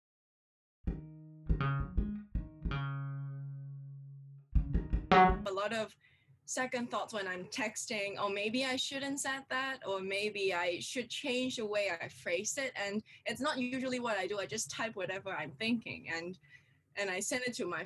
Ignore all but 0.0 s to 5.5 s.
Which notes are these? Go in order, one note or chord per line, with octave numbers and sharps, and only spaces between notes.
D#3
D#3
C#3
F#3
G#3
D#3
D#3
C#3
C#3
D#3
D#3
F#3
G#3